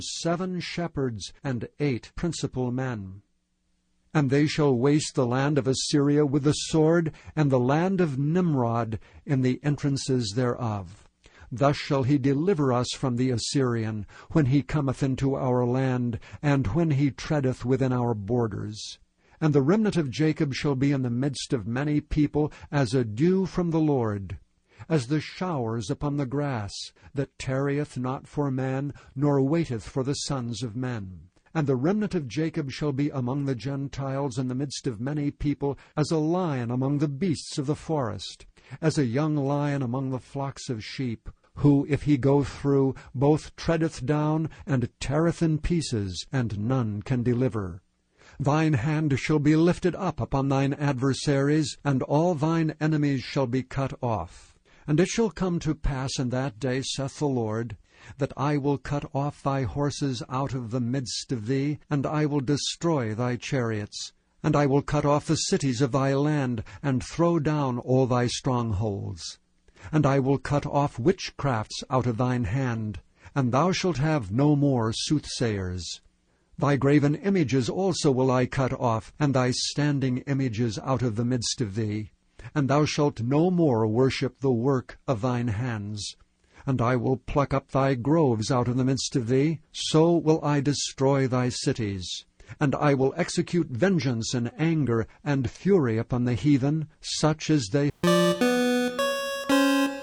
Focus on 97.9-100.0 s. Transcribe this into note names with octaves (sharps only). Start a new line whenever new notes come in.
F3 D5
B3
C#5
C#4 C5